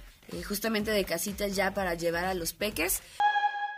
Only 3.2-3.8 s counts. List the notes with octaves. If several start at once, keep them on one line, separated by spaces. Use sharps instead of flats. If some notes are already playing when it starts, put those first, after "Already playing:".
Already playing: G#5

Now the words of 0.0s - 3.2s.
eh, justamente de casitas ya para llevar a los peques,